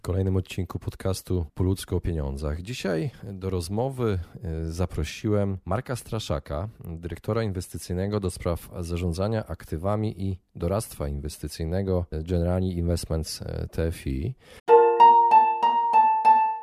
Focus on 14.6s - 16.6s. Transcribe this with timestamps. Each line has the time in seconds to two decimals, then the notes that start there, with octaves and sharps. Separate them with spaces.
14.68 F4 A#4 A5
15.00 A#5
15.31 A5
15.63 A#5
15.93 A5
16.25 A5